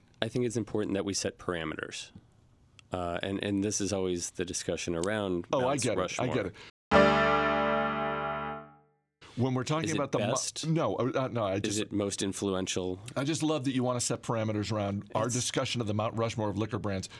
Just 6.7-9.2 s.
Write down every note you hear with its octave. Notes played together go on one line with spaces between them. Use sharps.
D2 G3 D5